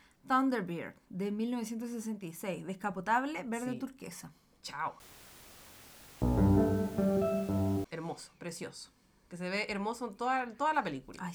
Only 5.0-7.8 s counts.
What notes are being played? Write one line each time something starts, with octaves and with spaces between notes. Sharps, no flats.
B1
G2
A3
G3
E5
G2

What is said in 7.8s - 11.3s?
hermoso, precioso. Que se ve hermoso en toda, toda la película. Ay,